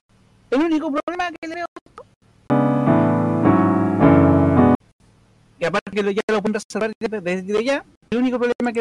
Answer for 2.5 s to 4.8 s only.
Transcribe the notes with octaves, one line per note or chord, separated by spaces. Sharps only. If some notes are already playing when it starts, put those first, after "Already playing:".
Already playing: C#3 G#3 B3 D4
A2 E3 B3 D4
G#2 F#3 C#4 E4
F#2 C#3 E3 A3 D4
B2 G#3 B3 D4 F#4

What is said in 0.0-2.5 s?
El único problema que le veo